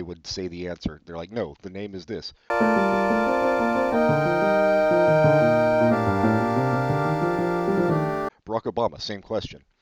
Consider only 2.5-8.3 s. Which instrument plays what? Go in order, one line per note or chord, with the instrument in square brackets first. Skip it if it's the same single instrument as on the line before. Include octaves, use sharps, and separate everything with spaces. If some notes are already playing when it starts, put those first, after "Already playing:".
Already playing: [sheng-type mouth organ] F4 A#4 D5 A5
[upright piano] A3
G3
G3
A3
C4
C4
A#3
C4
[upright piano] A#3 [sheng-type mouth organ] D#4 A#4 D#5 G5
[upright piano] D3
F3
G3
F3
D#3
D3
A#2
A#2
[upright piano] A2 [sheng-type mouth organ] D4 G4 A#4 F5 A5
[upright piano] G2
A2
A#2
C3
C3
D3
D#3
F3
F3
G3
F3
[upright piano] D#3 [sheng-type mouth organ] A3 D4 G4